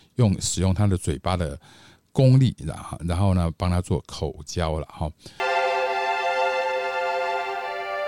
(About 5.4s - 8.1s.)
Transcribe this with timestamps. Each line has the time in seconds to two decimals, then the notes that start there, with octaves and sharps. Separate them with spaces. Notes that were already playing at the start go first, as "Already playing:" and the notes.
Already playing: G4 C5 F5 A5
5.87 G4 C5 F5 A5
6.78 G4 C5 F5 A5
7.68 G4 D5 F5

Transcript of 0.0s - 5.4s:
用使用他的嘴巴的。功力，然后然后呢，帮他做口交了哈。